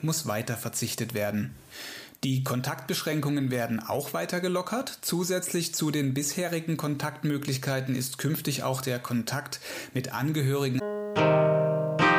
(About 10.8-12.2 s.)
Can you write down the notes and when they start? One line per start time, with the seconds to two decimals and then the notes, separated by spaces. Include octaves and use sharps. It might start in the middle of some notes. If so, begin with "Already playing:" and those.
Already playing: G#3
11.16 C3 D#3 G3
11.99 F3 C4 D#4 G4